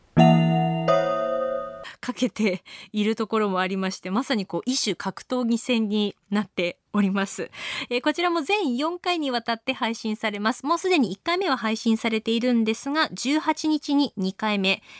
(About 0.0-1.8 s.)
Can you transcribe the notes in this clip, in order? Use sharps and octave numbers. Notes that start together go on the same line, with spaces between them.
E3 A#3 E4 E5 F#5 F7
C5 C#5 E5 D#6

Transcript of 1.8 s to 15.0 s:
かけているところもありまして、まさにこう、異種格闘技戦になっております。えー、こちらも全4回にわたって配信されます。もうすでに1回目は配信されているんですが、18日に2回目、